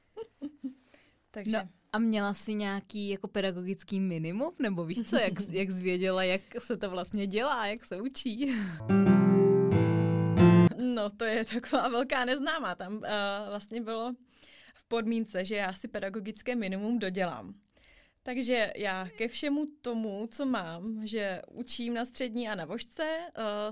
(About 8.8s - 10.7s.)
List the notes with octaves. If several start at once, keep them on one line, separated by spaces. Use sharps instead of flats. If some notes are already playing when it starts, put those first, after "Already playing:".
Already playing: A2
G3 G4
C3 F3 G3 G4
A2 E3
A2 F3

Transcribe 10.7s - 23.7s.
no to je taková velká neznámá. Tam uh, vlastně bylo v podmínce, že já si pedagogické minimum dodělám. Takže já ke všemu tomu, co mám, že učím na střední a na vožce, uh,